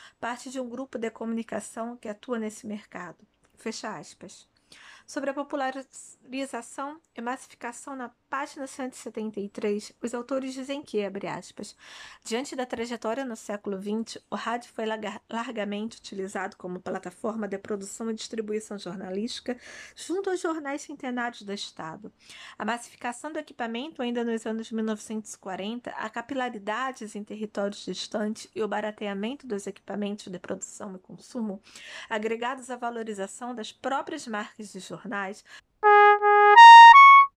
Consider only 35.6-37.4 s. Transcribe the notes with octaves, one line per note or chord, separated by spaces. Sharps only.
G#4
G#4
A#5
C#6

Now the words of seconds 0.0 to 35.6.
parte de um grupo de comunicação que atua nesse mercado. Fecha aspas. Sobre a popularização e massificação na página 173, os autores dizem que, abre aspas, diante da trajetória no século XX, o rádio foi largamente utilizado como plataforma de produção e distribuição jornalística junto aos jornais centenários do Estado. A massificação do equipamento ainda nos anos 1940, a capilaridades em territórios distantes e o barateamento dos equipamentos de produção e consumo, agregados à valorização das próprias marcas de jornais,